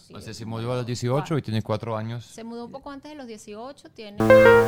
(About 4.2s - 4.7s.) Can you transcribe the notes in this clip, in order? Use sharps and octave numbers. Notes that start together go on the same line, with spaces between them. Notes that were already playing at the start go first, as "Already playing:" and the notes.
Already playing: A2
C5
A#4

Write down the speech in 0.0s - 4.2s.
sí, O sea, es se mudó a los 18 y tiene 4 años. Se mudó un poco antes de los 18, tiene...